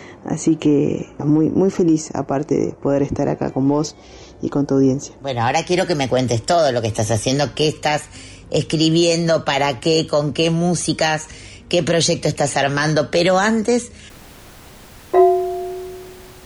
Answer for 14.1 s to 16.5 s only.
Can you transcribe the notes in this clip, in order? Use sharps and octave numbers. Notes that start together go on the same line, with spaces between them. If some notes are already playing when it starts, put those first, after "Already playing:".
F#4 F5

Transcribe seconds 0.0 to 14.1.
Así que muy, muy feliz, aparte de poder estar acá con vos y con tu audiencia. Bueno, ahora quiero que me cuentes todo lo que estás haciendo, qué estás escribiendo, para qué, con qué músicas, qué proyecto estás armando, pero antes